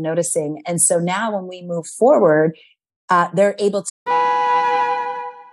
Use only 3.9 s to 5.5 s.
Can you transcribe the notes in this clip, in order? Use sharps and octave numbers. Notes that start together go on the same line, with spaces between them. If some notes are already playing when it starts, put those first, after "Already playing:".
B4 G#5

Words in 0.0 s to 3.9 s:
noticing. And so now when we move forward, uh, they're able